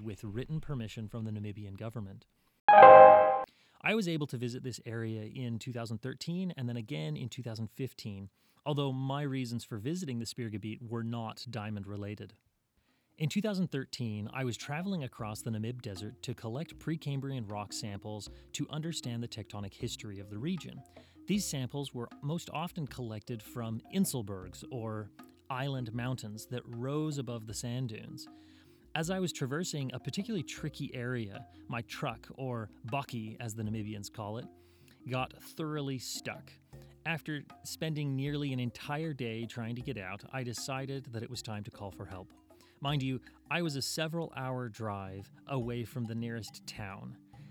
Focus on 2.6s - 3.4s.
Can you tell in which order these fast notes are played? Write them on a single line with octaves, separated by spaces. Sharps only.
G#5 D#5 G5 C5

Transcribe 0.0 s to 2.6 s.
with written permission from the Namibian government.